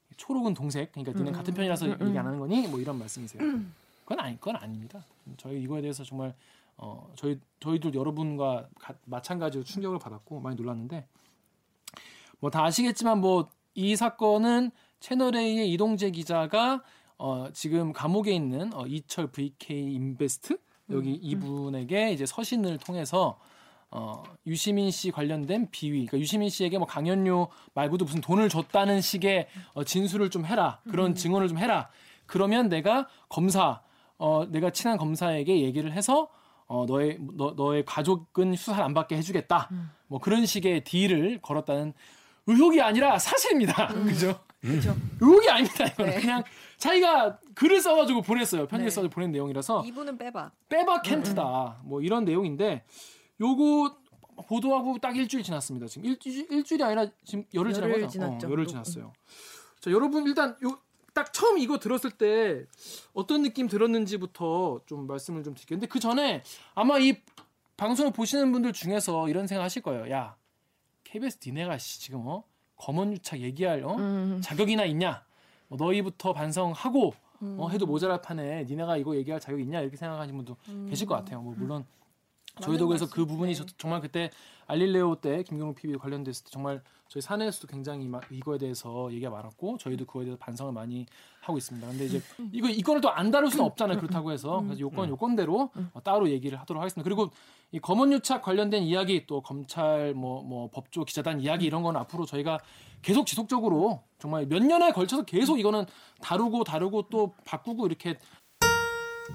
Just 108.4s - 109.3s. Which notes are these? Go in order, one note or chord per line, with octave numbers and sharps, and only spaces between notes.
A#4